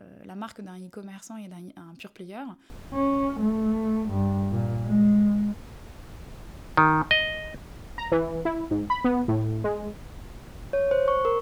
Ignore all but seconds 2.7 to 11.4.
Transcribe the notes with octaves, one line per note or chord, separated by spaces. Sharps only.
C#4
A3
G2
A#2
G#3
D#3
D#5
A#5
E3
E4
G#2
B5
B3
A2
G#3
C#5
C5
C#6
A#4